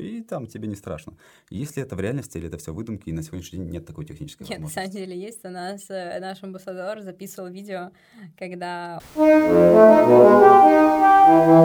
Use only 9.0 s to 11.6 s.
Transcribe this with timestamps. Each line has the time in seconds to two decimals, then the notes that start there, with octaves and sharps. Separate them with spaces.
9.18 D#4
9.41 F2
9.71 A3
9.88 D#4
10.02 B2
10.19 G#3
10.40 G4
10.62 D#4
10.99 G4
11.23 E3
11.43 E3